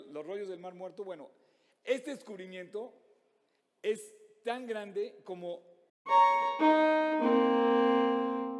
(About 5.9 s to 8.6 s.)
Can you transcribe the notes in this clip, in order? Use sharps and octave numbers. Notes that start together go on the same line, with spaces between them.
C#5 A#5
D#4
A#3 C4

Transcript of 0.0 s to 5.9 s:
los rollos del Mar Muerto? Bueno, este descubrimiento es tan grande como